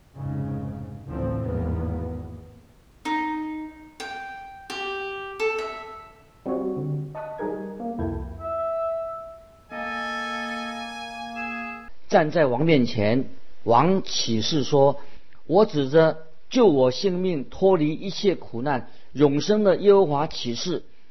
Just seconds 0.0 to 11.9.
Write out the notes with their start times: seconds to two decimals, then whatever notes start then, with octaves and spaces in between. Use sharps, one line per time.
0.14 F1 G#2 C#3
1.07 A1 D2 A2 F3 C4
1.41 G#1 E2 A#3 B3
3.05 D#4
4.00 G5
4.70 G4
5.40 A4
5.58 E5
6.46 G3 C4 F4 F#4 C#5
6.77 D3
7.15 D#5 A5 C#6 D#6 F#6 B6
7.38 G3 D#4 G#4 A#4 G#6
7.80 A#3
7.98 C2 F2 E4 A4 G5 G#6
8.40 E5
9.71 A#3 A4 D#5 G#5
11.36 G#4 E6